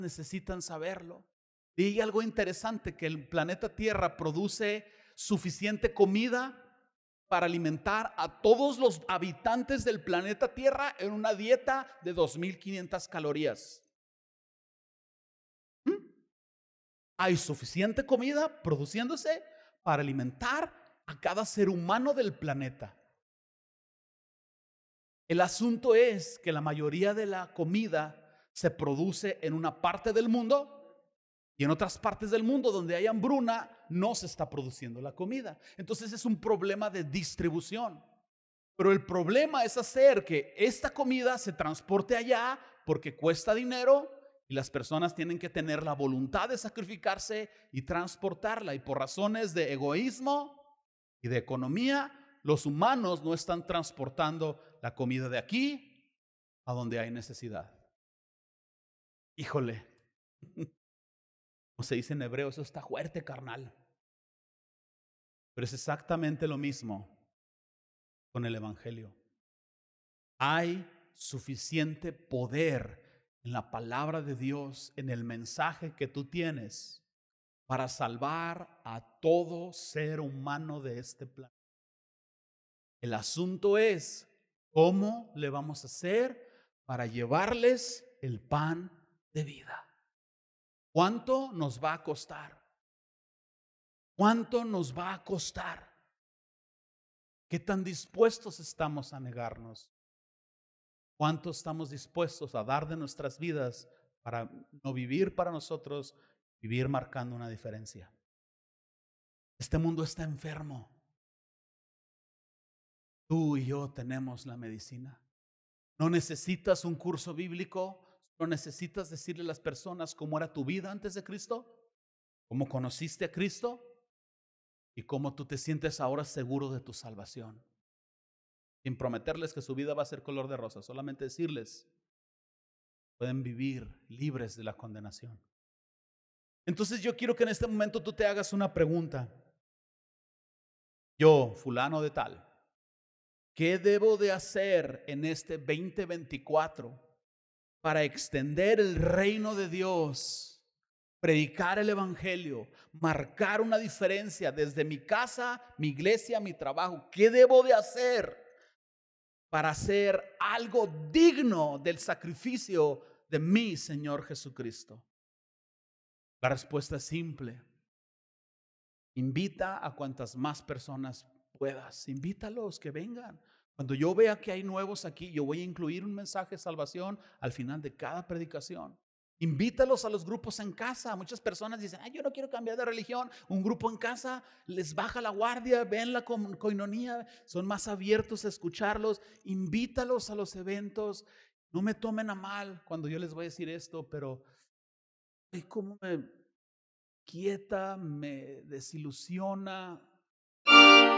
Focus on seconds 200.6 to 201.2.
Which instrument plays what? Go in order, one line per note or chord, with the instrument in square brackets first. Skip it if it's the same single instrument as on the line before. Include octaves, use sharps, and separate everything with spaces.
[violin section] A#3 D4 G4 D6 F6